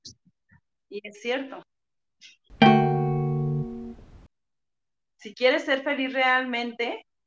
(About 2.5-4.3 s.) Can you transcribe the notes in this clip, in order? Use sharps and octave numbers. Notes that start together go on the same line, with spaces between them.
D3 A3 A#3 F#4 G5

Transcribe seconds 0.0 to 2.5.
Y es cierto.